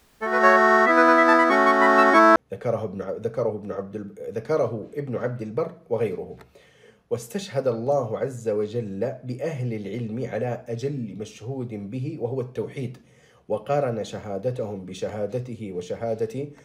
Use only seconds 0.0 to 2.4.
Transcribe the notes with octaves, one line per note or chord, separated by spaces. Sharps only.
A3 F#4 A4
B4
C#5
B3 E4 E5
B4
B4
E5
A5
B5
A3 C#4 F#4 C#6
C#6
B5
E6
A3 E4 C#6